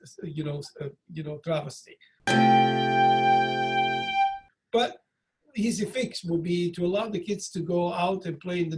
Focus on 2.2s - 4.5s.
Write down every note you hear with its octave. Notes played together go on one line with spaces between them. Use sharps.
C3 F3 A3 G5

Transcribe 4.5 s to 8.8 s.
But easy fix would be to allow the kids to go out and play in the